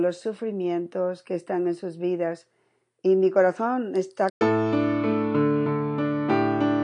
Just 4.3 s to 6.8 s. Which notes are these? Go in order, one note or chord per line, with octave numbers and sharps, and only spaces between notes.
A2 A4
D4
A3
D3
D3
D4
A2 G4
D4